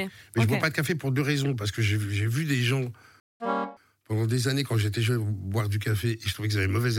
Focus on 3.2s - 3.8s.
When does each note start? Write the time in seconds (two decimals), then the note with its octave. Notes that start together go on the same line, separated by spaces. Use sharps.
3.41 A#3
3.44 G3
3.48 C#4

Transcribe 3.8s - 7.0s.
pendant des années, quand j'étais jeune, boire du café, et je trouvais qu'ils avaient mauvaise